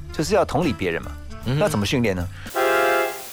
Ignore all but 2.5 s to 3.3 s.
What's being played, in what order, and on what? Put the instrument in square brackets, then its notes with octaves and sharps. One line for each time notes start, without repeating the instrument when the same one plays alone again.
[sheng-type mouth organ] F4 G4 G#4 C5 E5 F5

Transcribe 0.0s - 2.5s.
就是要同理别人嘛。那怎么训练呢？